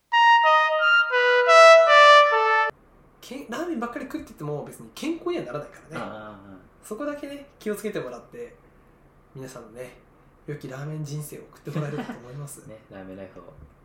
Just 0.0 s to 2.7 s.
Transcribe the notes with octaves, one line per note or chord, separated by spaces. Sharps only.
A#5
D#5
F6
B4
E5
D5
A4